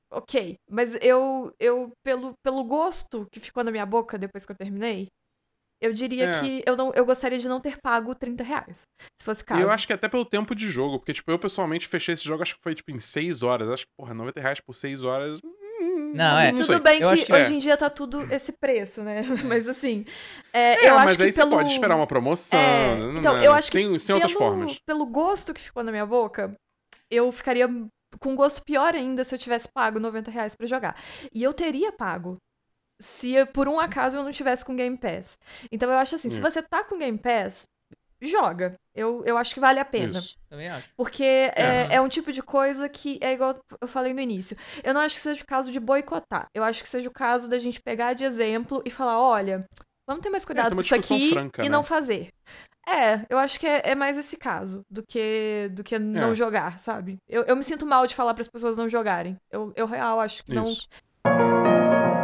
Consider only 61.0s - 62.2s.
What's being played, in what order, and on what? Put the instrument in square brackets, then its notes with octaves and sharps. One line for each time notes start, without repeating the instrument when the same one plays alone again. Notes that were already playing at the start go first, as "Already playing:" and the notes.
[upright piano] A#2 F3 C#5
A#4
C#5
A#2 F3 D#5
D#5
C#5
A#2 F3